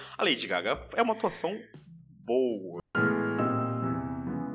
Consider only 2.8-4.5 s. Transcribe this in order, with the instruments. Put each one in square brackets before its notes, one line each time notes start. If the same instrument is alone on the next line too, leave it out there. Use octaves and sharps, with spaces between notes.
[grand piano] A2 E3 G#3 B3 F6
A#2 G3 C4 D#4 E6
E2 C3 E3
C#3 E3 G#3 B3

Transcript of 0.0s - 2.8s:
A Lady Gaga é uma atuação boa.